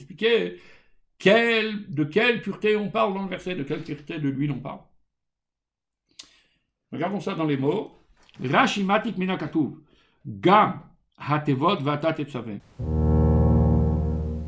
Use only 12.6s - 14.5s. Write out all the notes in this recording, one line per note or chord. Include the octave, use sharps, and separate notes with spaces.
A#1 D#2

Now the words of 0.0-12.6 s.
expliquer de quelle pureté on parle dans le verset De quelle pureté de l'huile on parle Regardons ça dans les mots. Gam hatevot vatat